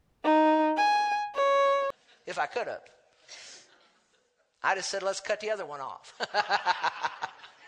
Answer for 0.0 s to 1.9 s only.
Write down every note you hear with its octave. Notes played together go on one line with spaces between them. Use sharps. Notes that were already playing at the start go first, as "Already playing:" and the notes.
D#4
G#5
C#5